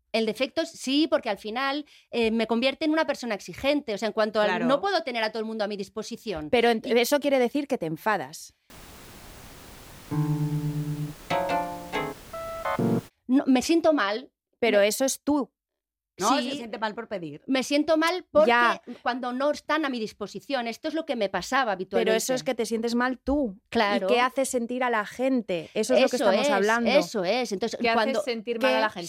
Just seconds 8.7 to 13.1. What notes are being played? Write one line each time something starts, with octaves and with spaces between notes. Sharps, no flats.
D3 D#3
F3 F#3 D#4 E4
F3 D4
D3 D#3 A3 C4 G#4
E5
C#5 D#5 E5 F#5 A5 C6
A#2 C#3 E3 F#3 A3 A#3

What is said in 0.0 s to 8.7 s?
el defecto sí, porque al final eh, me convierte en una persona exigente. O sea, en cuanto a Claro. no puedo tener a todo el mundo a mi disposición. Pero eso quiere decir que te enfadas.